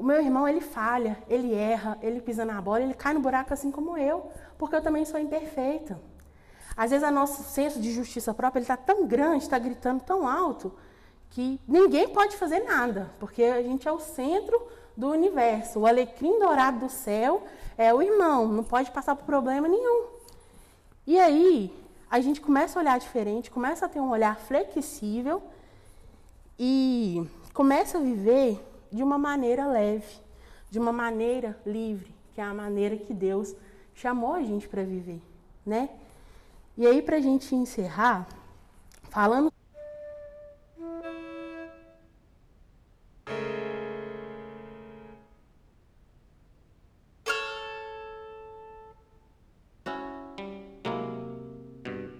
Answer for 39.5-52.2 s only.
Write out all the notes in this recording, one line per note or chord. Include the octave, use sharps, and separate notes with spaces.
D5
E4
E4 C#5
C#3 G#3 A3 A#4
A4 C#5 F6
C#4 E4 F#4
G3
C3 F#3 G#3 A#3 E4
G2 B2